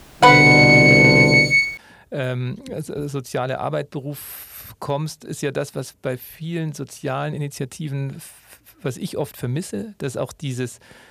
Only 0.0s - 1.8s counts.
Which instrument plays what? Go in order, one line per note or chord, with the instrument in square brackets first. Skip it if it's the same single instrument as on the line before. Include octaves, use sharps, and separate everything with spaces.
[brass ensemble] C2 B2 D3 [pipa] B4 F#5 [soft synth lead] C#7